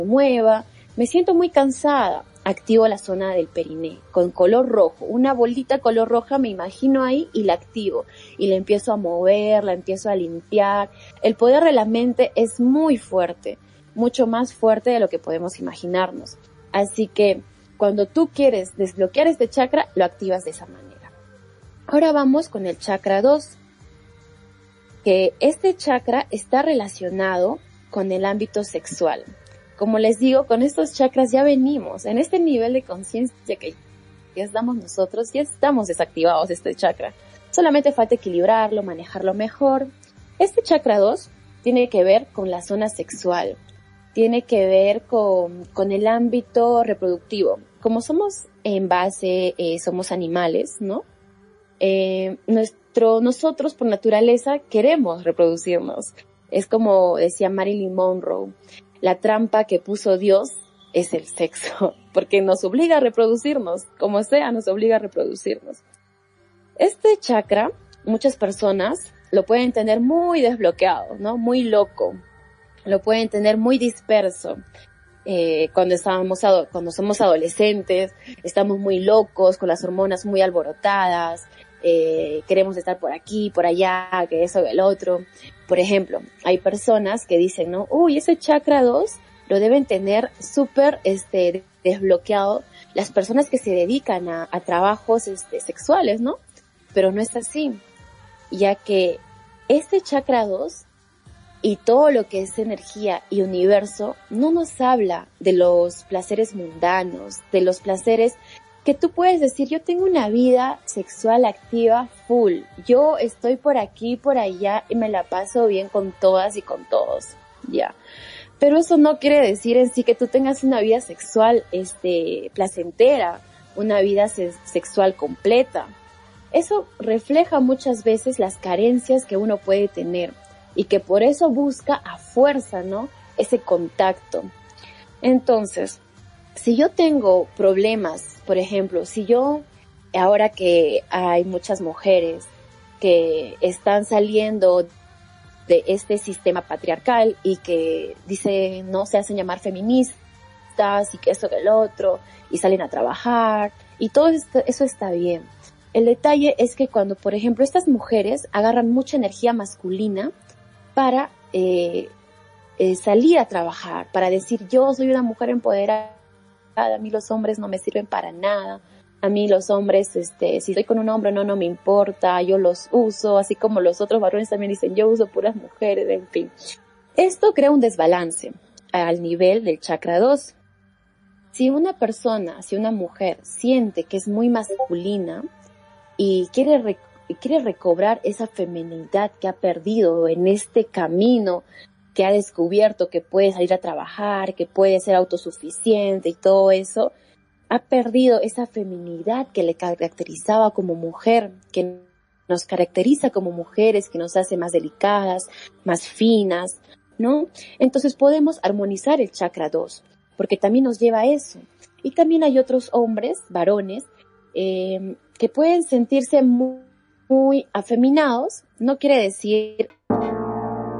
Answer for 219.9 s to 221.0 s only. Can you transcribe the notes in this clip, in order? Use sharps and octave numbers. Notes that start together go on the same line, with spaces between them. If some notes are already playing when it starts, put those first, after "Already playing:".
A#1 A#2 A3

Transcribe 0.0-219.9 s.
mueva me siento muy cansada. Activo la zona del periné con color rojo, una bolita color roja me imagino ahí y la activo y la empiezo a mover, la empiezo a limpiar. El poder de la mente es muy fuerte, mucho más fuerte de lo que podemos imaginarnos. Así que cuando tú quieres desbloquear este chakra, lo activas de esa manera. Ahora vamos con el chakra 2, que este chakra está relacionado con el ámbito sexual. Como les digo, con estos chakras ya venimos en este nivel de conciencia que ya estamos nosotros, ya estamos desactivados este chakra. Solamente falta equilibrarlo, manejarlo mejor. Este chakra 2 tiene que ver con la zona sexual, tiene que ver con, con el ámbito reproductivo. Como somos en base, eh, somos animales, ¿no? Eh, nuestro, nosotros por naturaleza queremos reproducirnos. Es como decía Marilyn Monroe, la trampa que puso Dios es el sexo, porque nos obliga a reproducirnos, como sea, nos obliga a reproducirnos. Este chakra, muchas personas lo pueden tener muy desbloqueado, ¿no? Muy loco. Lo pueden tener muy disperso. Eh, cuando estábamos, cuando somos adolescentes, estamos muy locos, con las hormonas muy alborotadas, eh, queremos estar por aquí, por allá, que eso, el otro. Por ejemplo, hay personas que dicen, ¿no? Uy, ese chakra 2 lo deben tener súper, este, desbloqueado las personas que se dedican a, a trabajos, este, sexuales, ¿no? Pero no es así, ya que este chakra 2 y todo lo que es energía y universo no nos habla de los placeres mundanos, de los placeres que tú puedes decir, yo tengo una vida sexual activa full, yo estoy por aquí, por allá y me la paso bien con todas y con todos, ya. Pero eso no quiere decir en sí que tú tengas una vida sexual, este, placentera, una vida sexual completa. Eso refleja muchas veces las carencias que uno puede tener y que por eso busca a fuerza, ¿no? Ese contacto. Entonces, si yo tengo problemas, por ejemplo, si yo, ahora que hay muchas mujeres que están saliendo de este sistema patriarcal y que dice, no se hacen llamar feministas y que eso que el otro, y salen a trabajar, y todo eso está bien. El detalle es que cuando, por ejemplo, estas mujeres agarran mucha energía masculina para eh, eh, salir a trabajar, para decir yo soy una mujer empoderada, a mí los hombres no me sirven para nada, a mí los hombres, este, si estoy con un hombre no, no me importa, yo los uso, así como los otros varones también dicen yo uso puras mujeres, en fin. Esto crea un desbalance al nivel del chakra 2. Si una persona, si una mujer siente que es muy masculina, y quiere, quiere recobrar esa feminidad que ha perdido en este camino que ha descubierto que puede salir a trabajar, que puede ser autosuficiente y todo eso, ha perdido esa feminidad que le caracterizaba como mujer, que nos caracteriza como mujeres, que nos hace más delicadas, más finas, ¿no? Entonces podemos armonizar el chakra 2, porque también nos lleva a eso. Y también hay otros hombres, varones, eh, que pueden sentirse muy, afeminados, no quiere decir,